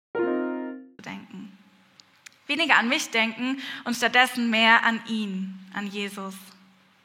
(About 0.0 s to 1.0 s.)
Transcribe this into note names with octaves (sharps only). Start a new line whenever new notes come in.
C4 D#4 F4 A#4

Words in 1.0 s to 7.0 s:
denken. Weniger an mich denken und stattdessen mehr an ihn, an Jesus.